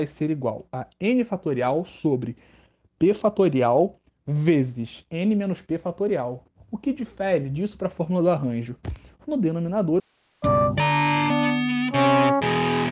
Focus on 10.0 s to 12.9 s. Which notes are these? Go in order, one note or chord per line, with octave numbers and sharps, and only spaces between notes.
C#2 G2 B2 D5
D3 D4 D5 A#5
B3
C3 C#4
E2 B2 G#4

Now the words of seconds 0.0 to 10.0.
ser igual a N fatorial sobre P fatorial vezes n menos p fatorial. O que difere disso para a fórmula do arranjo? No denominador